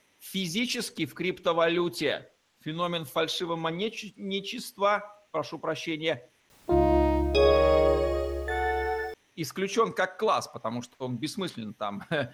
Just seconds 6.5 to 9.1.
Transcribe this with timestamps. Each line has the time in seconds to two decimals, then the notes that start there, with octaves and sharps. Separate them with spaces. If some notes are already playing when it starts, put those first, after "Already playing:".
6.69 C#2 D#4 F4
7.35 D#3 G#4 C#5 D#5
8.48 A4 F#5 A6